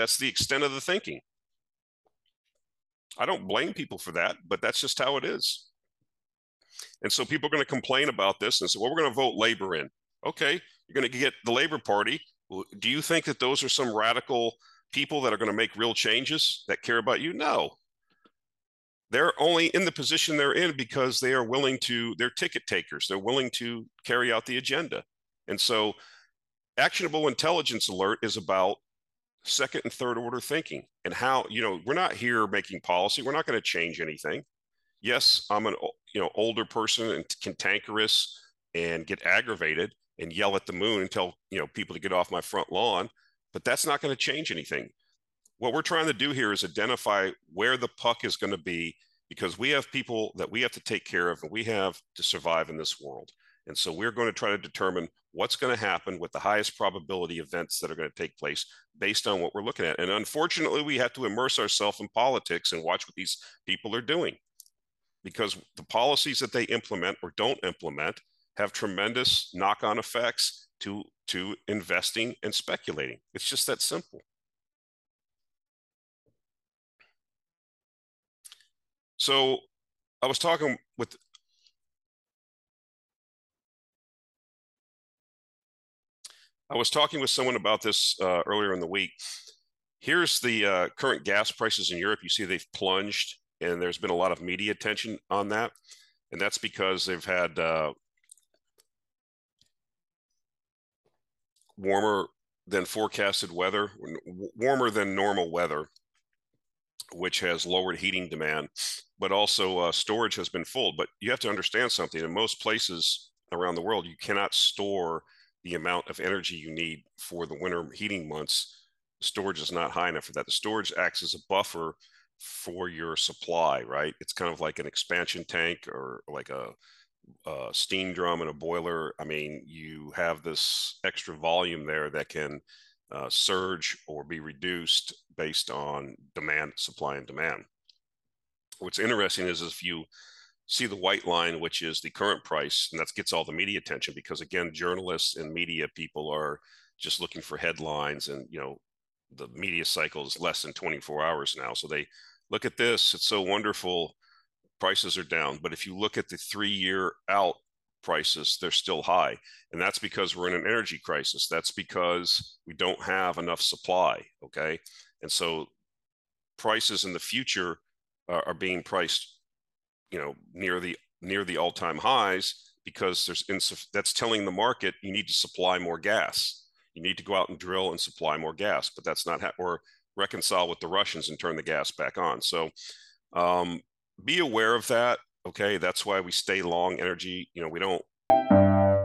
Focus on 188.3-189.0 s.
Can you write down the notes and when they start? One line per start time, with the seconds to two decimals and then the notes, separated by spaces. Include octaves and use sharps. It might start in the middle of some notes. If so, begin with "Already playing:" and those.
Already playing: E5 G5
188.50 G2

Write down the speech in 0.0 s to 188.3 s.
That's the extent of the thinking. I don't blame people for that, but that's just how it is. And so people are going to complain about this and say, well, we're going to vote labor in. Okay, you're going to get the Labor Party. Do you think that those are some radical people that are going to make real changes that care about you? No. They're only in the position they're in because they are willing to, they're ticket takers. They're willing to carry out the agenda. And so, actionable intelligence alert is about second and third order thinking and how you know we're not here making policy we're not going to change anything yes i'm an you know older person and cantankerous and get aggravated and yell at the moon and tell you know people to get off my front lawn but that's not going to change anything what we're trying to do here is identify where the puck is going to be because we have people that we have to take care of and we have to survive in this world and so we're going to try to determine what's going to happen with the highest probability events that are going to take place based on what we're looking at. And unfortunately, we have to immerse ourselves in politics and watch what these people are doing because the policies that they implement or don't implement have tremendous knock-on effects to to investing and speculating. It's just that simple. So I was talking with I was talking with someone about this uh, earlier in the week. Here's the uh, current gas prices in Europe. You see they've plunged, and there's been a lot of media attention on that. And that's because they've had uh, warmer than forecasted weather, warmer than normal weather, which has lowered heating demand, but also uh, storage has been full. But you have to understand something. In most places around the world, you cannot store the amount of energy you need for the winter heating months, storage is not high enough for that. The storage acts as a buffer for your supply, right? It's kind of like an expansion tank or like a, a steam drum and a boiler. I mean, you have this extra volume there that can uh, surge or be reduced based on demand, supply, and demand. What's interesting is if you see the white line, which is the current price, and that gets all the media attention because again, journalists and media people are just looking for headlines, and you know, the media cycle is less than 24 hours now, so they look at this. It's so wonderful. Prices are down, but if you look at the three-year out prices, they're still high, and that's because we're in an energy crisis. That's because we don't have enough supply. Okay, and so prices in the future are, are being priced you know near the near the all-time highs because there's insuff- that's telling the market you need to supply more gas you need to go out and drill and supply more gas but that's not ha- or reconcile with the russians and turn the gas back on so um, be aware of that okay that's why we stay long energy you know we don't